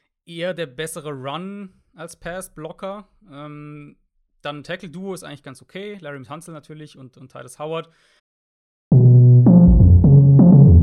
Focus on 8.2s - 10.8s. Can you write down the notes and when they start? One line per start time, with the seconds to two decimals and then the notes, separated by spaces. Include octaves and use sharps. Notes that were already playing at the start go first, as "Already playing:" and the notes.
8.92 B2
9.46 F3
9.68 A1
9.80 F2
10.04 C#3
10.39 F3
10.52 C#3
10.68 E2